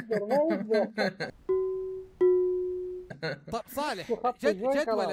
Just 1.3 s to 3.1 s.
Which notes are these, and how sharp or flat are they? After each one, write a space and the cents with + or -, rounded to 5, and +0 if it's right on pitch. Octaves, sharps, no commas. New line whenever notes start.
F#4 +30
F#4 -30